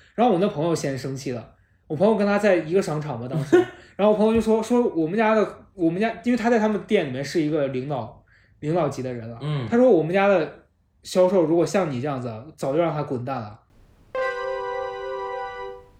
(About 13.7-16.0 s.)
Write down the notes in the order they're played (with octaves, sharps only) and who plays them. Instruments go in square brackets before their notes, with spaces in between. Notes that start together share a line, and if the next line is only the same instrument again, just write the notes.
[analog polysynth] G4 B4 B5 [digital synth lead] C5